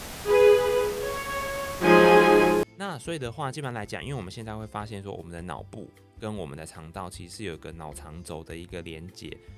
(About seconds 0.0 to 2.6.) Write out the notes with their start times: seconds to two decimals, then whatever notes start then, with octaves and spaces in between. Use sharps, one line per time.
0.28 G#4 B4
1.03 C#5
1.83 F3 F#3 G#3 D#4 G#4 G#5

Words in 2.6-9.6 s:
那所以的话，基本上来讲，因为我们现在会发现说，我们的脑部跟我们的肠道其实是有一个脑肠轴的一个连接，